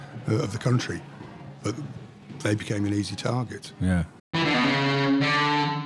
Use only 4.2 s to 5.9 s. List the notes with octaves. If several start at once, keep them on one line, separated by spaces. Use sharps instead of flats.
E3
D3
B2
C#3
D3